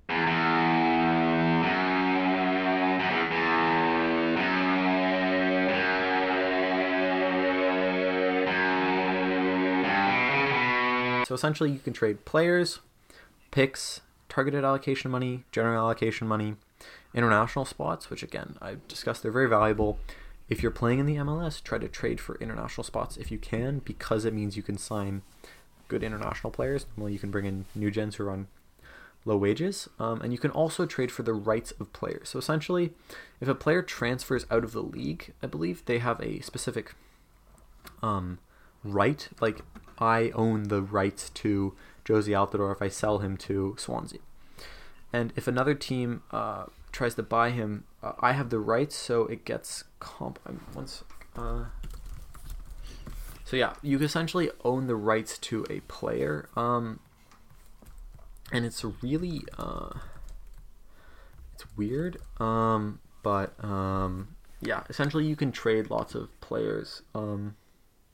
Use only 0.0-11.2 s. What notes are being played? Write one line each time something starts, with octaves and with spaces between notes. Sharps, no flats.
E2
E2
F#2
F#2
E2
E2
F#2
G2
F#2
F#2
G2
B2
C#3
C#3
B2